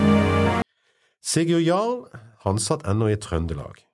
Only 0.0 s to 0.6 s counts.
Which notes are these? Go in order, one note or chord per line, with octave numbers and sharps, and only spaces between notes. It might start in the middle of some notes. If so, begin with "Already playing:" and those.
Already playing: F#2 D#3 G#3 D5
A#2 F#3 A#3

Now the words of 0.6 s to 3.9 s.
Sigurd Jarl han satt ennå i Trøndelag,